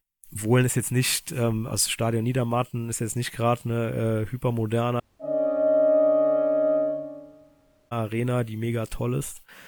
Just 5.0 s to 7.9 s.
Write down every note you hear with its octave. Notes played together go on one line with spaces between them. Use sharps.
D3 C#4 D5 D#5